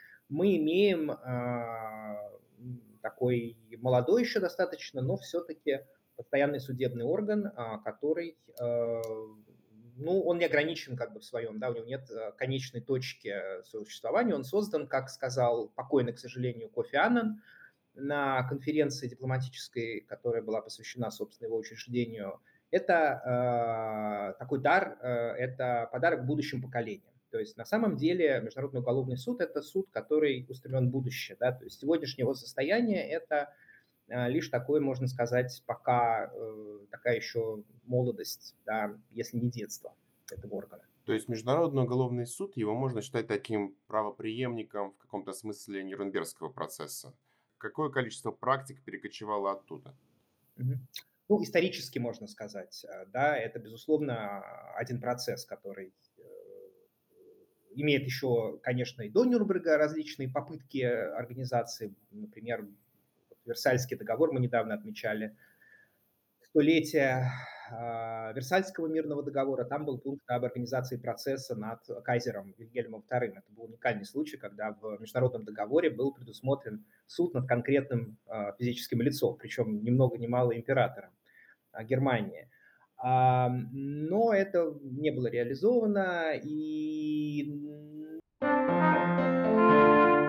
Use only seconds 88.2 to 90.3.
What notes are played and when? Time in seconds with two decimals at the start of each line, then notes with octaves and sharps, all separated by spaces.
88.42 C4 D4
88.68 F3
88.80 D#4
88.92 F3
89.18 C4
89.44 A3
89.56 F4
89.69 D3
89.95 D3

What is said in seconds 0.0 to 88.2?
мы имеем такой молодой еще достаточно, но все-таки постоянный судебный орган, а, который, э, ну, он не ограничен как бы в своем, да, у него нет э, конечной точки существования, он создан, как сказал покойный, к сожалению, Кофи Аннан, на конференции дипломатической, которая была посвящена, собственно, его учреждению, это э, такой дар, э, это подарок будущим поколениям. То есть на самом деле Международный уголовный суд– это суд, который устремлен в будущее. Да? То есть сегодняшнее его состояние– это а, лишь такое, можно сказать, пока э, такая еще молодость, да, если не детство этого органа. То есть Международный уголовный суд, его можно считать таким правоприемником в каком-то смысле Нюрнбергского процесса. Какое количество практик перекочевало оттуда? Ну, исторически можно сказать, э, да, это, безусловно, один процесс, который э, имеет еще, конечно, и до Нюрнберга различные попытки организации, например, Версальский договор мы недавно отмечали, столетие э, Версальского мирного договора, там был пункт об организации процесса над кайзером Вильгельмом II. Это был уникальный случай, когда в международном договоре был предусмотрен суд над конкретным э, физическим лицом, причем ни много ни мало императором э, Германии. Но это не было реализовано, и